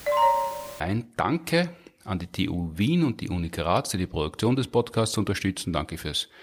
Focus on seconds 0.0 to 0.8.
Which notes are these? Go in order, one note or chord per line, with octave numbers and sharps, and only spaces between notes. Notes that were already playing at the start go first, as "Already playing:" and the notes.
D5
C6
A#5
C#5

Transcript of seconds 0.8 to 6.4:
ein. Danke an die TU Wien und die Uni Graz, die die Produktion des Podcasts unterstützen. Danke fürs